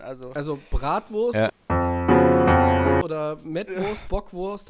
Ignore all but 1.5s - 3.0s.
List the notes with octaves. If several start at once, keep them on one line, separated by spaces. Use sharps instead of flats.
F2
C#3 F3 B3 F#4
F2
C#3 F3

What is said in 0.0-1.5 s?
Also Also Bratwurst Ja.